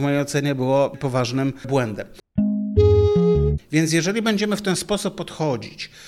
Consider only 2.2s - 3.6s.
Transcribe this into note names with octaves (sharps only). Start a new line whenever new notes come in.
G#3 C4
E2 G2 G#4
F3
D2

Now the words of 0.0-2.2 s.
w mojej ocenie było poważnym błędem.